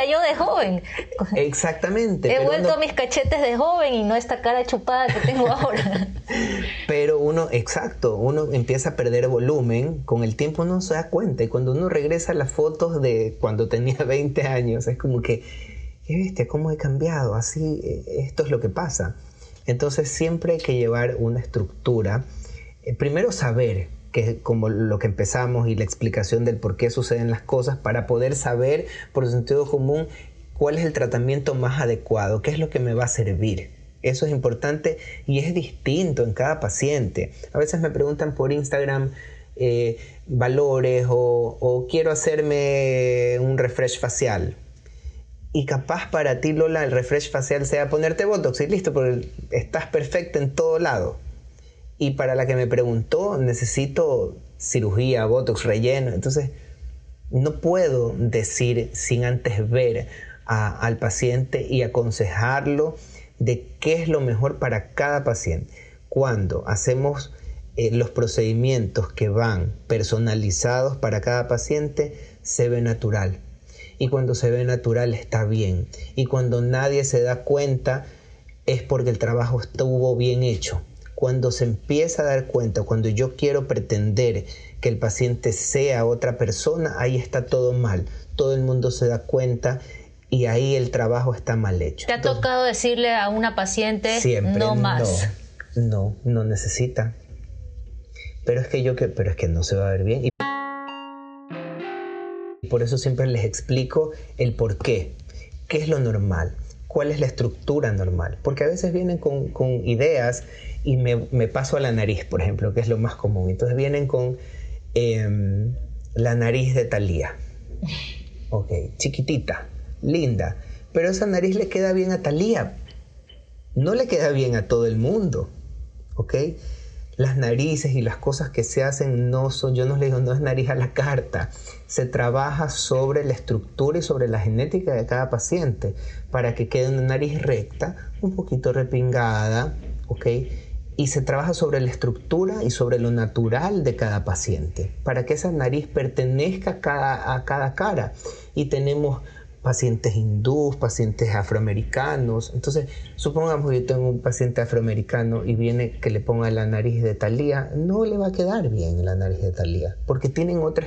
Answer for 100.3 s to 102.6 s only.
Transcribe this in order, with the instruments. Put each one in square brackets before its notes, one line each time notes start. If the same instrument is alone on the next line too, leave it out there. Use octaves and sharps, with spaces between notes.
[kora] C#4
[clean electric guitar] A#5
E3 D#4 C5
F4 G4 G5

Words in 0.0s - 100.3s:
yo de joven. Exactamente. He vuelto mis cachetes de joven y no esta cara chupada que tengo ahora. Pero uno, exacto, uno empieza a perder volumen, con el tiempo uno se da cuenta. Y cuando uno regresa a las fotos de cuando tenía 20 años, es como que, ¿qué viste? ¿Cómo he cambiado? Así, eh, esto es lo que pasa. Entonces siempre hay que llevar una estructura. Eh, primero saber que como lo que empezamos y la explicación del por qué suceden las cosas para poder saber por sentido común cuál es el tratamiento más adecuado, qué es lo que me va a servir. Eso es importante y es distinto en cada paciente. A veces me preguntan por Instagram eh, valores o, o quiero hacerme un refresh facial. Y capaz para ti, Lola, el refresh facial sea ponerte Botox y listo, porque estás perfecta en todo lado. Y para la que me preguntó, necesito cirugía, Botox, relleno. Entonces, no puedo decir sin antes ver al paciente y aconsejarlo de qué es lo mejor para cada paciente. Cuando hacemos eh, los procedimientos que van personalizados para cada paciente, se ve natural y cuando se ve natural está bien. Y cuando nadie se da cuenta es porque el trabajo estuvo bien hecho. Cuando se empieza a dar cuenta, cuando yo quiero pretender que el paciente sea otra persona, ahí está todo mal. Todo el mundo se da cuenta y ahí el trabajo está mal hecho. ¿Te ha tocado decirle a una paciente no más? No, no, necesita. Pero es que yo que, pero es que no se va a ver bien y